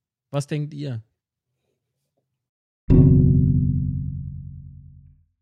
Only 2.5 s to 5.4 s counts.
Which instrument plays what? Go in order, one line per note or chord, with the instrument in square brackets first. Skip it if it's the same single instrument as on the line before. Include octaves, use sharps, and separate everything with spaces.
[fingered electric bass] F#1 E2 B2 C4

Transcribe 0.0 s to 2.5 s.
Was denkt ihr?